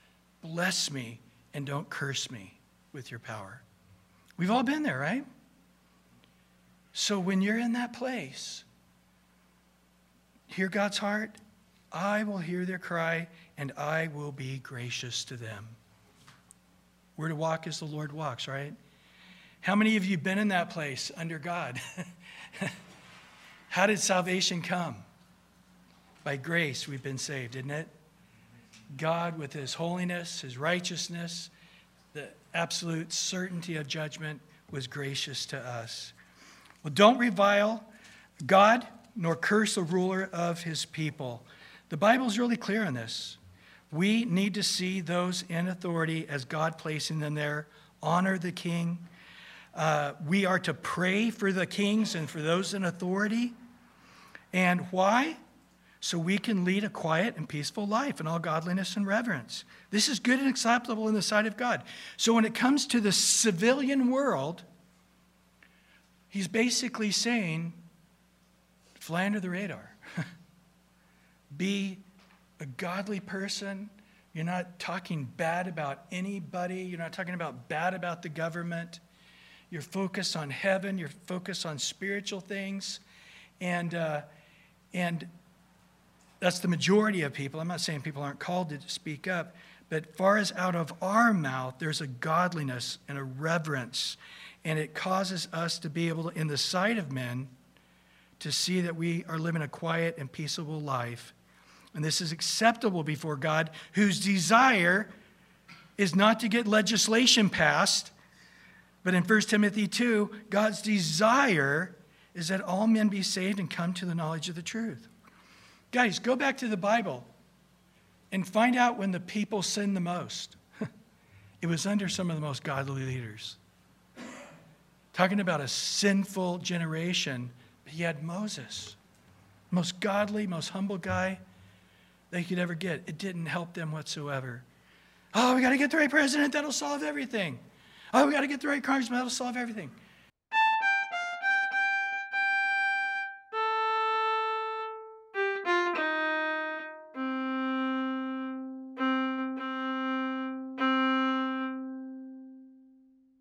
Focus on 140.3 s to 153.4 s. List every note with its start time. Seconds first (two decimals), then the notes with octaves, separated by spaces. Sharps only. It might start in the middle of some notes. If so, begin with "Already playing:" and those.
140.52 A5
140.82 G5
141.12 F5
141.43 G5
141.73 G5
142.33 G5
143.54 A4
145.35 G4
145.65 F4
145.96 D#4
147.16 C4
148.97 C4
149.58 C4
150.78 C4